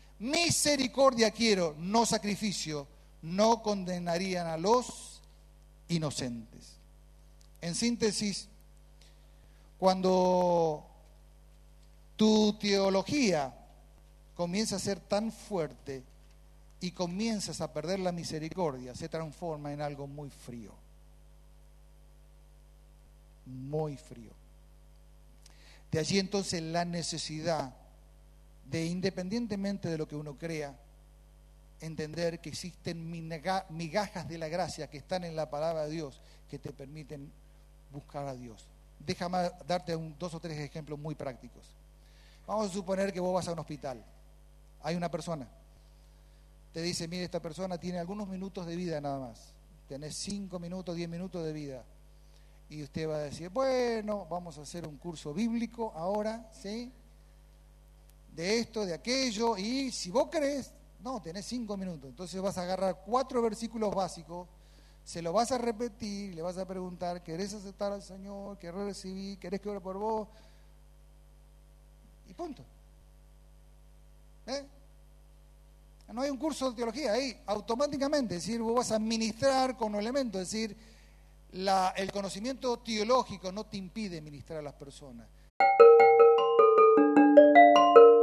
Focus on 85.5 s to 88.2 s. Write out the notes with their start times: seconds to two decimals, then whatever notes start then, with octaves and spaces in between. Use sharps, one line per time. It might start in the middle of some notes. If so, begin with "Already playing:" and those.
85.60 G5
85.80 A#4
86.00 G5
86.20 A#4
86.38 C6
86.59 A4
86.78 A4
86.97 D4
87.17 D4
87.37 D5
87.55 F5
87.76 C6
87.96 A#4